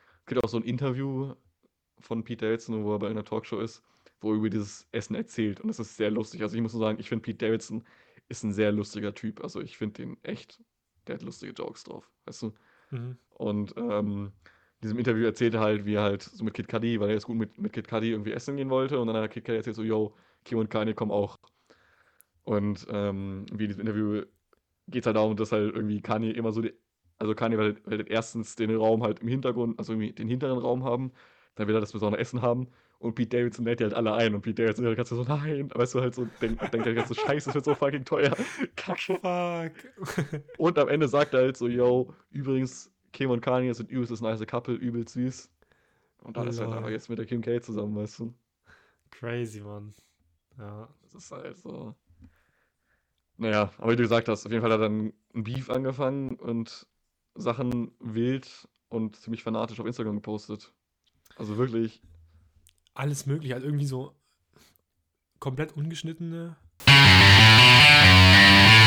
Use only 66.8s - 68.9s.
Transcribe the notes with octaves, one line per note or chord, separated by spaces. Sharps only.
C#3
F#2
G2
A2
B2
D3
F#2
G2
A2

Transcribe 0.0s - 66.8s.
es gibt auch so ein Interview von Pete Davidson, wo er bei einer Talkshow ist, wo er über dieses Essen erzählt und das ist sehr lustig. Also ich muss nur sagen, ich finde Pete Davidson ist ein sehr lustiger Typ. Also ich finde den echt, der hat lustige Jokes drauf, weißt du? Mhm. Und ähm, in diesem Interview erzählt er halt, wie er halt so mit Kid Cudi, weil er jetzt gut mit, mit Kid Cudi irgendwie essen gehen wollte. Und dann hat Kid Cudi erzählt so, yo, Kim und Kanye kommen auch. Und ähm, wie in diesem Interview geht es halt darum, dass halt irgendwie Kanye immer so, die, also Kanye will halt, will halt erstens den Raum halt im Hintergrund, also irgendwie den hinteren Raum haben, dann will er das besondere Essen haben und Pete Davidson lädt die halt alle ein und Pete Davidson halt ganz so, nein, weißt du, halt so, denkt, denkt halt ganz so, scheiße, das wird so fucking teuer. Kacke. Fuck. Und am Ende sagt er halt so, yo, übrigens, Kim und Kanye sind übelst das nice Couple, übelst süß. Und dann ist er halt einfach jetzt mit der Kim K zusammen, weißt du? Crazy, Mann. Ja. Das ist halt so. Naja, aber wie du gesagt hast, auf jeden Fall hat er dann ein Beef angefangen und Sachen wild und ziemlich fanatisch auf Instagram gepostet. Also wirklich, Alles mögliche, halt irgendwie so komplett ungeschnittene,